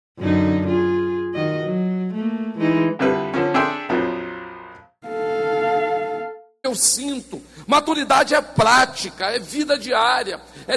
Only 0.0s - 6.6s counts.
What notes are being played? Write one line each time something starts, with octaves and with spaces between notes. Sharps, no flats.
F#2 D3 D#4
F4 G#4
D#3 F#4 D#5
F#3
A3 A#3
E3 G#3 D#4
F2 D3 G3 E4 B4
D3 F3 C#4
D4 G#4 A4 E5 G5 C6
A#1 F2 F3 F#3
A4 F5